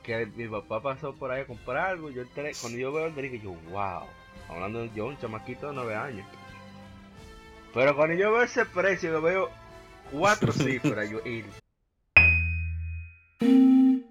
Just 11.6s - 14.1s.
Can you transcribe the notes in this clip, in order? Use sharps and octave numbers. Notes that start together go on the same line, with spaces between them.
E2 D#7
A#3 C4